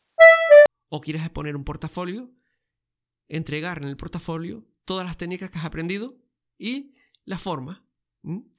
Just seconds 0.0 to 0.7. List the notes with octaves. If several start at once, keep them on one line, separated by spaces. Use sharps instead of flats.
E5
D5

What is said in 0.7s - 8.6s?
o quieres exponer un portafolio, entregar en el portafolio todas las técnicas que has aprendido y la forma.